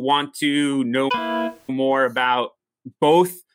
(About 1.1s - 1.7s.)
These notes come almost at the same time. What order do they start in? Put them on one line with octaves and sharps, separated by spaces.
B4 A#3 E4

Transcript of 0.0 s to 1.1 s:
want to know